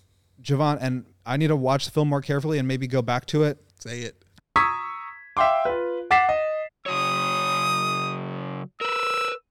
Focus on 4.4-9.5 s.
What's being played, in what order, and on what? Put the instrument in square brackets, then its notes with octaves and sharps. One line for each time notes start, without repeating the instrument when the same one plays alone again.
[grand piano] A#5 C#6 D#6 E6 G#6 B6
E5 F5 G5 C6 D6
F4 B4
F#5 D6 A6 B6 C7 E7
D#5
[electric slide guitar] C#3 F#3 C#5 [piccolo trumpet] D#6
[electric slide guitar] A#4 B4 [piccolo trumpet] E6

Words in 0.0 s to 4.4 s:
Jevon, and I need to watch the film more carefully and maybe go back to it. Say it.